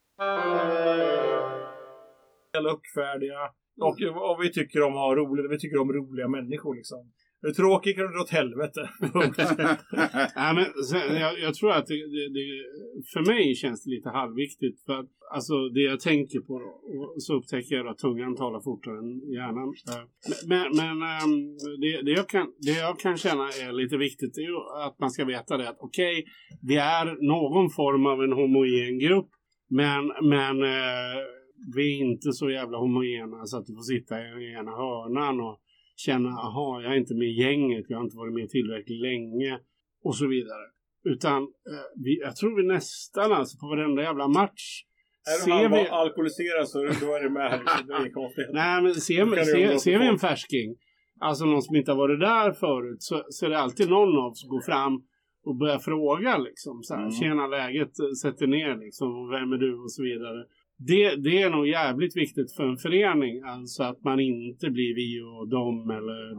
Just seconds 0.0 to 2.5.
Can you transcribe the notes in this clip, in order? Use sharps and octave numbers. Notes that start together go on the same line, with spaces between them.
G3
F3
E3
E3
E3
D3
C3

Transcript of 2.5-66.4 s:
jävla uppfärdiga. Och, och vi tycker om att ha roligt, vi tycker om roliga människor liksom. Du tråkig kan du åt helvete. Nej, men sen, jag, jag tror att det, det, det, för mig känns det lite halvviktigt. För att, alltså det jag tänker på då, och så upptäcker jag att tungan talar fortare än hjärnan. Men, men ehm, det, det, jag kan, det jag kan känna är lite viktigt är ju att man ska veta det att okej, vi är någon form av en homogen grupp. Men, men eh, vi är inte så jävla homogena så att du får sitta i ena hörnan och känna aha, jag är inte med i gänget, jag har inte varit med tillräckligt länge och så vidare. Utan eh, vi, jag tror vi nästan alltså på varenda jävla match Är ser han vi... bara alkoholiserad så då är det med. Det. Nej, men ser, det ser, ser vi en färsking, alltså någon som inte har varit där förut, så, så är det alltid någon av oss som går fram och börjar fråga liksom. Så här, Mm. Tjena läget, sätter ner liksom. Vem är du och så vidare. Det, det är nog jävligt viktigt för en förening. Alltså att man inte blir vi och dem eller